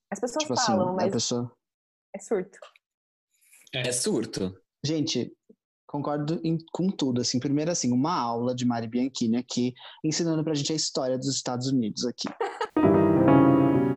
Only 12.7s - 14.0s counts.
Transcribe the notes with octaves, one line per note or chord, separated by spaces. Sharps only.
D#4
G2 D#3 E3 G3 E4
D#3 D#4
C3 C4
C#3 C#4
B2 G3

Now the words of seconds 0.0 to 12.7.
As pessoas tipo assim, falam, assim, mas pessoa... é surto. É. é surto. Gente, concordo em, com tudo. Assim, primeiro, assim, uma aula de Mari Bianchini aqui, ensinando pra gente a história dos Estados Unidos aqui.